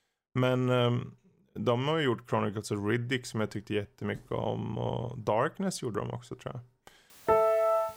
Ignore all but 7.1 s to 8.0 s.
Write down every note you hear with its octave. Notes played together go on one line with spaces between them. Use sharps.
A4 E5